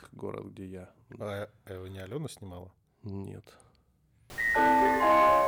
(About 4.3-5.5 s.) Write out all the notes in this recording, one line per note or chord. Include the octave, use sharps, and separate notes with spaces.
A#6 B6
C4 E4 A4 D5 A5 F#6
G4 A6
E4 D#5 F5 G#5 C6
C#7
C#5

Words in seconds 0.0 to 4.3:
Омск, город, где я. А его не Алена снимала? Нет.